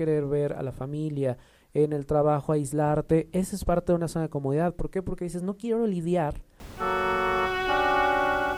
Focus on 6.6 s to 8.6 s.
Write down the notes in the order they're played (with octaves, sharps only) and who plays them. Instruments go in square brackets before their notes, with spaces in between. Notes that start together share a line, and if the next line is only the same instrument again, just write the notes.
[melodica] F#3 A#3 A4 [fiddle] F#4
[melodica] C#4 D4 G4